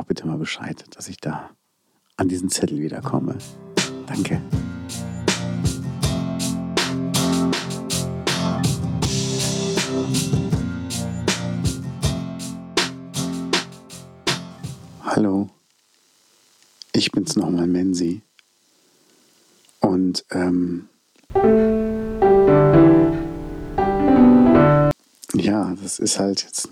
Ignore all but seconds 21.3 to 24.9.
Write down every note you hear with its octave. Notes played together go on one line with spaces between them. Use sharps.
G4
A3 A4
G3 G4
D3 D4
E3 E4
G3 G4
D4
C4
B2 B3
E4
D3 D4